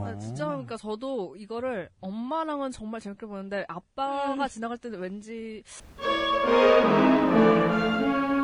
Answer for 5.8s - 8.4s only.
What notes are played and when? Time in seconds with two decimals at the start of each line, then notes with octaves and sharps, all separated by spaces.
5.99 E4 C#5 D5
6.45 B3 G#4 A#4 C5 C#5 D#5
6.84 E3 G#3 C4 D#4 E5
7.27 D3 E3 F3 A3 D5
7.65 A3 F5
8.00 C#4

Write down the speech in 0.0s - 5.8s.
아, 진짜 그러니까 저도 이거를 엄마랑은 정말 재밌게 보는데 아빠가 지나갈 때는 왠지